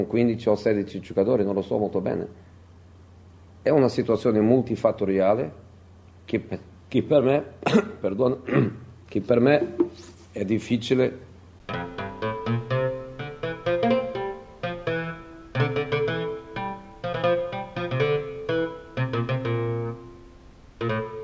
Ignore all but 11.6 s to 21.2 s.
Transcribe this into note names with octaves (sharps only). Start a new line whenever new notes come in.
G2
F2
G2
A2
A#2
C3
D3
E3
F3
A#3
C4
G3
F3
E3
C3
D3
D3
D3
E3
G3
F3
E3
F3
G3
F3
C3
D3
E3
C3
A#2
C3
A#2
A#2
A2